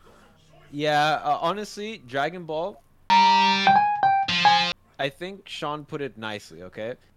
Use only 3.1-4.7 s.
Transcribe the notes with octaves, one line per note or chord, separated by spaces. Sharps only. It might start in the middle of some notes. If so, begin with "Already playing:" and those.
Already playing: G3 A#5
G5
G#5
G5
F3
G#5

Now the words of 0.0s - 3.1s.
Yeah, uh, honestly, Dragon Ball,